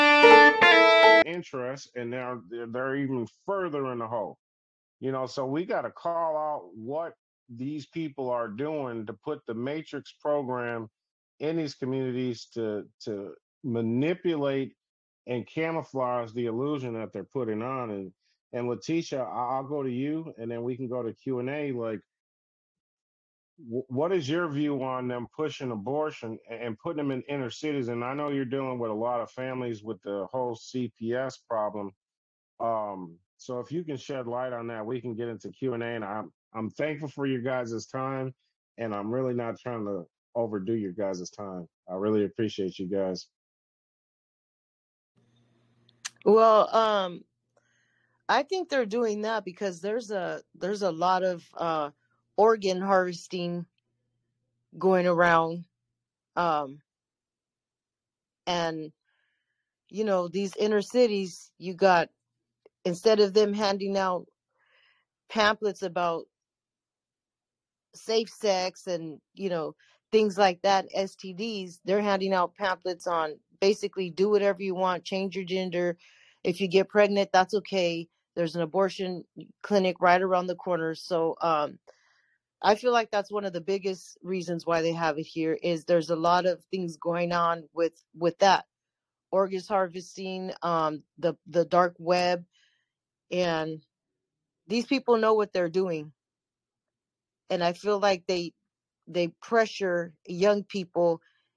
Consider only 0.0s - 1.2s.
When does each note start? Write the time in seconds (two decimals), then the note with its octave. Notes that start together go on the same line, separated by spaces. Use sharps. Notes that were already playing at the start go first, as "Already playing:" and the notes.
Already playing: D4
0.23 A#4
0.31 A4
0.63 F4
0.71 E4
1.03 A4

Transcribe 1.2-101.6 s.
interest, and now they're, they're even further in the hole. You know, so we got to call out what these people are doing to put the matrix program in these communities to to manipulate and camouflage the illusion that they're putting on and and Letitia, I'll go to you and then we can go to Q&A like what is your view on them pushing abortion and putting them in inner cities and I know you're dealing with a lot of families with the whole CPS problem um so if you can shed light on that we can get into Q&A and I'm I'm thankful for your guys' time, and I'm really not trying to overdo your guys' time. I really appreciate you guys. Well, um, I think they're doing that because there's a there's a lot of uh, organ harvesting going around, um, and you know these inner cities. You got instead of them handing out pamphlets about safe sex and you know things like that stds they're handing out pamphlets on basically do whatever you want change your gender if you get pregnant that's okay there's an abortion clinic right around the corner so um i feel like that's one of the biggest reasons why they have it here is there's a lot of things going on with with that. Organs harvesting um the the dark web and these people know what they're doing. And i feel like they they pressure young people